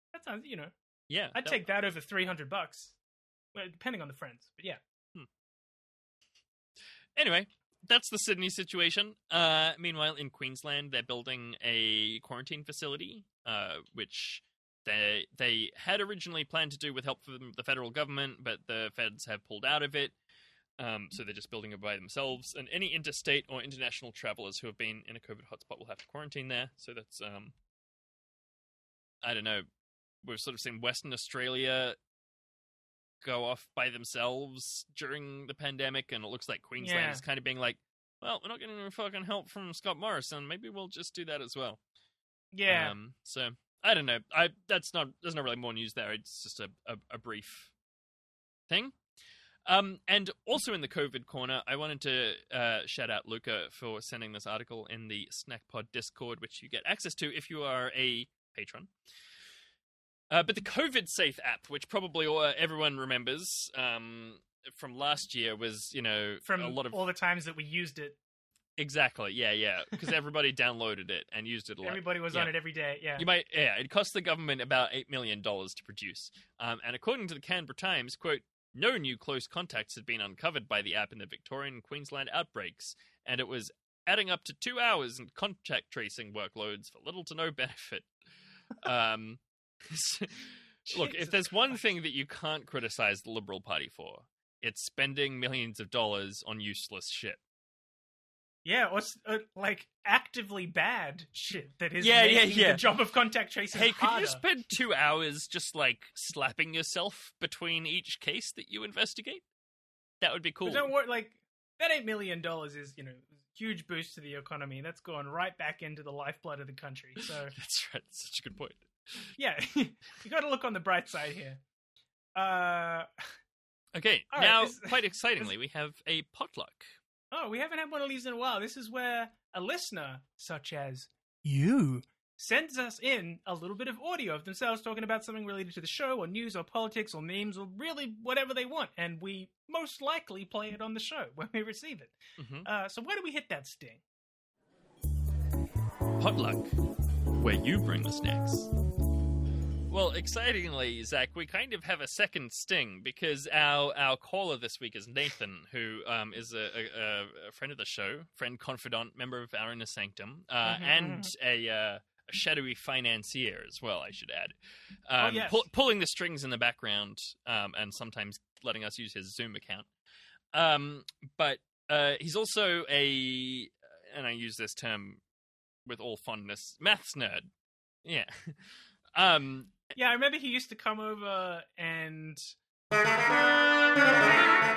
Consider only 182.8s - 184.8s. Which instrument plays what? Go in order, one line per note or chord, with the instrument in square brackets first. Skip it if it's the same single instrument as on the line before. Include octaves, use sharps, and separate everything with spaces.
[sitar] G#3
A3
A#3
[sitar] B3 [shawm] D4
[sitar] C#4 [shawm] D4
[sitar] C4
A#3
G#3
[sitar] A3 [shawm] D#4
[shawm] F4
E4
F#4
[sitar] A3